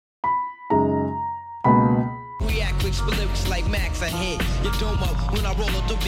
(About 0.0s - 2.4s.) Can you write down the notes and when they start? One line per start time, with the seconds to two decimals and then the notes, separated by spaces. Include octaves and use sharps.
0.24 B5
0.70 F#2 C#3 G#3 D#4 A#5
1.64 C#2 B2 A#3 B5